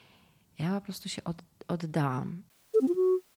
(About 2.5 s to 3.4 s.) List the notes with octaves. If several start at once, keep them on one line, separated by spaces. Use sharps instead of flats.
A4
C4
F4
F#4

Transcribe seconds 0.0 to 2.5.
Ja po prostu się od, oddałam.